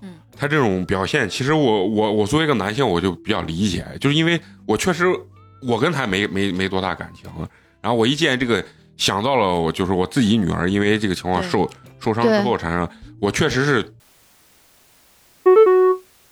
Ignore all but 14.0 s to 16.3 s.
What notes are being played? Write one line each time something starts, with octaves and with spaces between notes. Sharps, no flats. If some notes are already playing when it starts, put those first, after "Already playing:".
F#4
A4
F#4